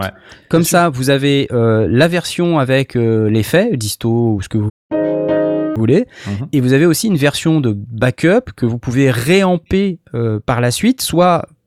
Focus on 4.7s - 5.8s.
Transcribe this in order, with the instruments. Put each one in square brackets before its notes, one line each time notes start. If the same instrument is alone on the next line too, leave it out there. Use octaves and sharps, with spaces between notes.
[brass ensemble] D#3 F#3 C#4 G#4 C5 [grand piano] D#4 D#5
[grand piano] D#4 D#5